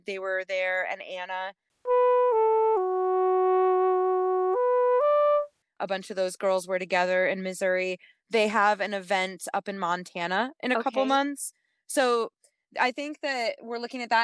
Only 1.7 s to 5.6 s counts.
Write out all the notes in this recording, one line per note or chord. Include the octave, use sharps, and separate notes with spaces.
B4
A4
F#4
B4
D5